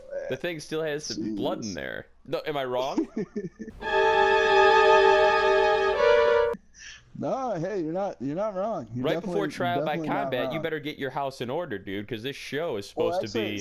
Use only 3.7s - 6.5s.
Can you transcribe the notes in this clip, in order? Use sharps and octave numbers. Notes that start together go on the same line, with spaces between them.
G4 A4 D#5 G#5 A5
A#4 B4 C#5 D5